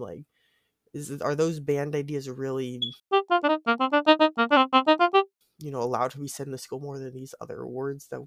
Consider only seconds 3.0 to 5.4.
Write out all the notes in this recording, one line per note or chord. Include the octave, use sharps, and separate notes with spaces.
G4
F4
D4
D#4
A#3
C4
D4
D#4
D#4
A#3
D4
C4
C4
D#4
F4
G4